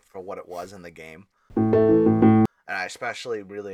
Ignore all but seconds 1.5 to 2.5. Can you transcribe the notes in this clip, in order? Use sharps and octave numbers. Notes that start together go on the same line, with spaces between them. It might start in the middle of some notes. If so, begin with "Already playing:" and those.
A2
A3
E3
A2
A2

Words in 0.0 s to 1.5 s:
for what it was in the game,